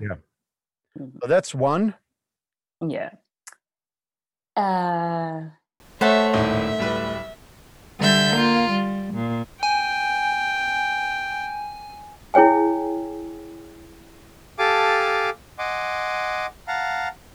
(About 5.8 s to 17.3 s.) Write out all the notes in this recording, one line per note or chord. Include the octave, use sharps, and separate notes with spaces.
A3 C5 C#5 E5 F#5 A5
D#1 G#1 A2 E5
D1 G3 B4
D3 G3 E5 G6
A#3 F4
G3
A#2
G5 G#5
E4 G#4 C#5 G5 G#5
G4 A4 F5 G#5 A5 D6
D#5 F#5 G#5 C6 D6
F5 F#5 A5 A#5